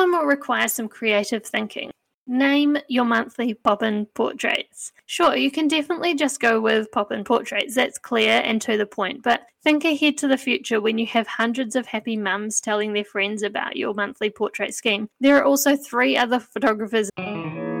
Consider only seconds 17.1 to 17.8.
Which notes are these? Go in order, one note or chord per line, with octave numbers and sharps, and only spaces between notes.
F#3
G#3
E3
D#3
E3 A#3 D#4 G#4 C#5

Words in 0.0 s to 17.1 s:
one will require some creative thinking. Name your monthly Poppin portraits. Sure, you can definitely just go with Poppin portraits, that's clear and to the point, but think ahead to the future when you have hundreds of happy mums telling their friends about your monthly portrait scheme. There are also three other photographers